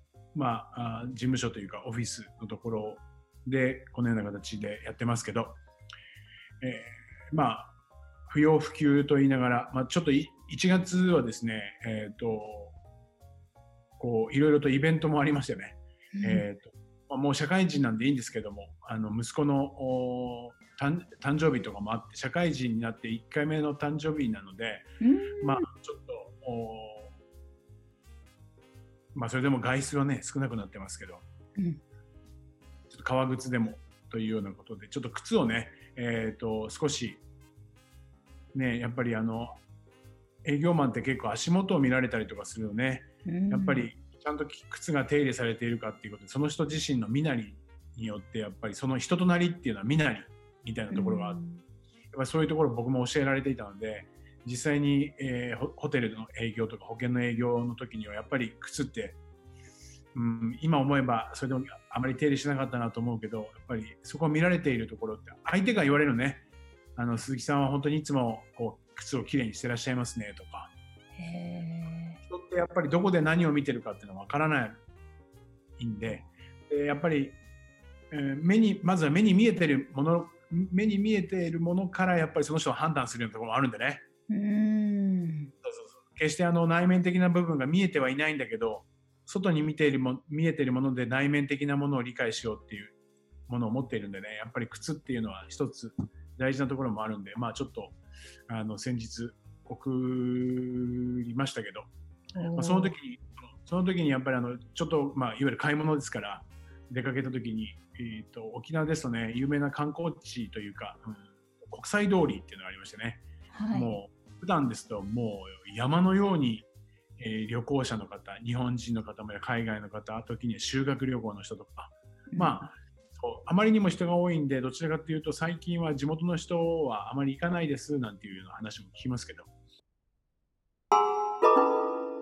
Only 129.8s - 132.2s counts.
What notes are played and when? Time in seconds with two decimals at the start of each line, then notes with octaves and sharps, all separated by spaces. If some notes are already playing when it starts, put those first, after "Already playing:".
130.92 G#4 F#5 G#5 A#5 C6 E6
131.42 F4 A4 B4 D#5 A#5 D6
131.56 C#4 D#4 E4 B4